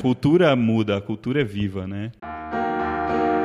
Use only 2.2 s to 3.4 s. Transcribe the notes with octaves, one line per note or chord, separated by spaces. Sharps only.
D#2
D#3 F#3 A#3
D#2
D#3 F#3 A#3